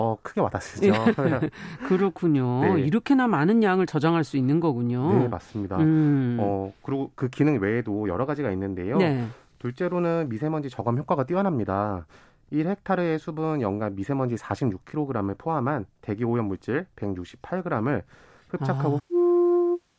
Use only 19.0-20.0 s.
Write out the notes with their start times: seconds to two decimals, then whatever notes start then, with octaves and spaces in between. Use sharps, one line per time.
19.11 F4